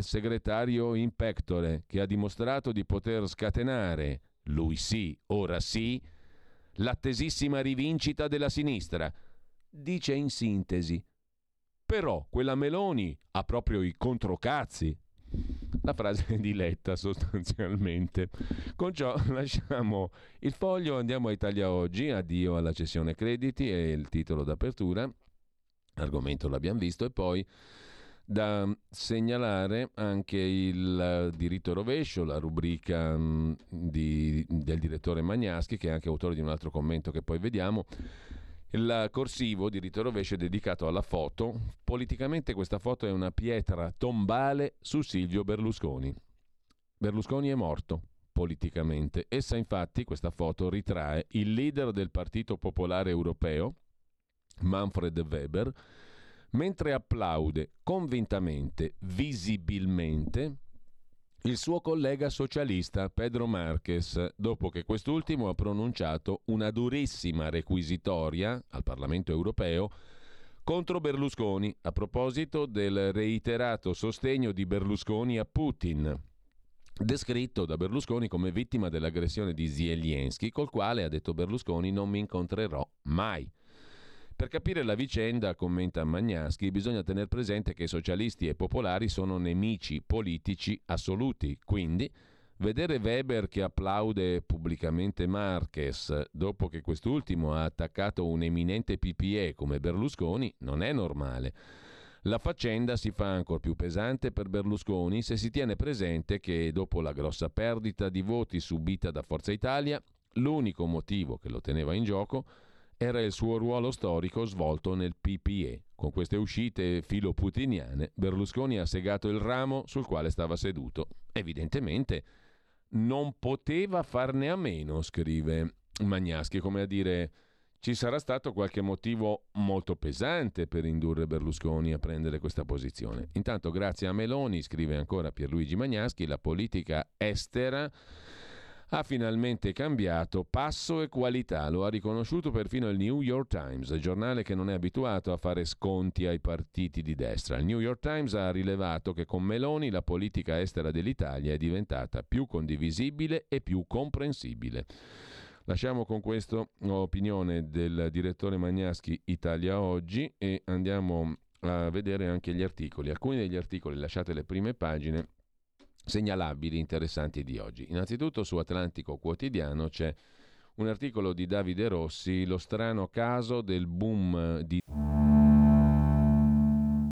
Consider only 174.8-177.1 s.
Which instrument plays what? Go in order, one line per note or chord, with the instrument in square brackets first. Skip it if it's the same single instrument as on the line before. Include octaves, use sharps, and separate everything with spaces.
[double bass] D2 A3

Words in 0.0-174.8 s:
segretario in pectore, che ha dimostrato di poter scatenare, lui sì, ora sì, l'attesissima rivincita della sinistra. Dice in sintesi. Però quella Meloni ha proprio i controcazzi la frase di Letta sostanzialmente. Con ciò lasciamo il foglio, andiamo a Italia Oggi, addio alla cessione crediti è il titolo d'apertura, argomento l'abbiamo visto e poi da segnalare anche il diritto rovescio, la rubrica mm, di, del direttore Magnaschi che è anche autore di un altro commento che poi vediamo il corsivo di Rito Rovescio è dedicato alla foto. Politicamente questa foto è una pietra tombale su Silvio Berlusconi. Berlusconi è morto politicamente. Essa infatti, questa foto, ritrae il leader del Partito Popolare Europeo, Manfred Weber, mentre applaude convintamente, visibilmente, il suo collega socialista Pedro Marques, dopo che quest'ultimo ha pronunciato una durissima requisitoria al Parlamento europeo contro Berlusconi a proposito del reiterato sostegno di Berlusconi a Putin, descritto da Berlusconi come vittima dell'aggressione di Zelensky, col quale, ha detto Berlusconi, non mi incontrerò mai. Per capire la vicenda, commenta Magnaschi, bisogna tenere presente che socialisti e popolari sono nemici politici assoluti, quindi vedere Weber che applaude pubblicamente Marques dopo che quest'ultimo ha attaccato un eminente PPE come Berlusconi non è normale. La faccenda si fa ancora più pesante per Berlusconi se si tiene presente che dopo la grossa perdita di voti subita da Forza Italia, l'unico motivo che lo teneva in gioco era il suo ruolo storico svolto nel PPE. Con queste uscite filoputiniane, Berlusconi ha segato il ramo sul quale stava seduto. Evidentemente non poteva farne a meno, scrive Magnaschi, come a dire ci sarà stato qualche motivo molto pesante per indurre Berlusconi a prendere questa posizione. Intanto, grazie a Meloni, scrive ancora Pierluigi Magnaschi, la politica estera ha finalmente cambiato passo e qualità, lo ha riconosciuto perfino il New York Times, giornale che non è abituato a fare sconti ai partiti di destra. Il New York Times ha rilevato che con Meloni la politica estera dell'Italia è diventata più condivisibile e più comprensibile. Lasciamo con questo l'opinione del direttore Magnaschi Italia Oggi e andiamo a vedere anche gli articoli. Alcuni degli articoli, lasciate le prime pagine, segnalabili, interessanti di oggi. Innanzitutto su Atlantico Quotidiano c'è un articolo di Davide Rossi, lo strano caso del boom di